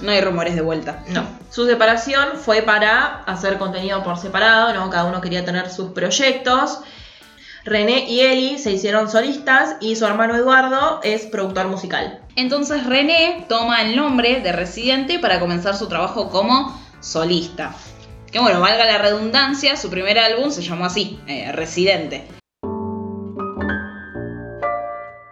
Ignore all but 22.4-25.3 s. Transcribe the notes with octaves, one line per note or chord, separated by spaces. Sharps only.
G2 G3 A3
G3 D#6
E1 D4 A6
G6 G#6
A#1
D5 F5 D6 B6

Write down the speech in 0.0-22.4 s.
No hay rumores de vuelta. No. Su separación fue para hacer contenido por separado, ¿no? Cada uno quería tener sus proyectos. René y Eli se hicieron solistas y su hermano Eduardo es productor musical. Entonces René toma el nombre de Residente para comenzar su trabajo como solista. Que bueno, valga la redundancia, su primer álbum se llamó así, eh, Residente.